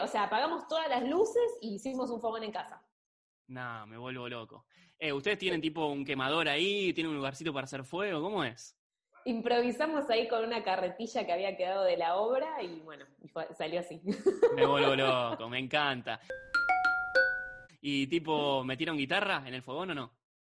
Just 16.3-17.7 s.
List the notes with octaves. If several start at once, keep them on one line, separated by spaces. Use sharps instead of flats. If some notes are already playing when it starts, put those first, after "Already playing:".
Already playing: C5
F6
F#5
F6
C5 F#6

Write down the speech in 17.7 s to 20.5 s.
¿Y tipo, metieron guitarra en el fogón o no?